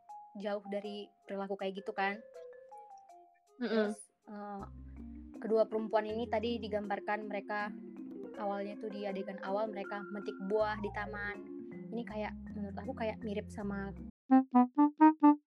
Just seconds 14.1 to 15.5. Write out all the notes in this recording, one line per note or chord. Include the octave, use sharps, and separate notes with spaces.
C4
B3
D4
D#4
D4